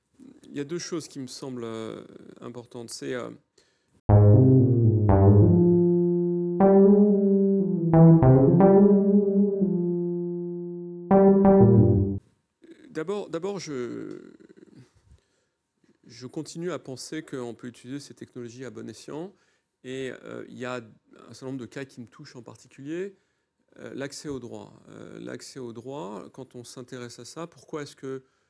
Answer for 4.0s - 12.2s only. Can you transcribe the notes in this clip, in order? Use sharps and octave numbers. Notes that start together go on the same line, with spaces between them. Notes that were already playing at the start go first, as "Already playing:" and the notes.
G#2
C3
A#2
G#2
G2
G#2
F3
G3
G#3
G3
F3
E3
E3
C3
C#3
F3
G3
G#3
G3
G#3
G3
G#3
G3
F3
G3
G3
A#2
G2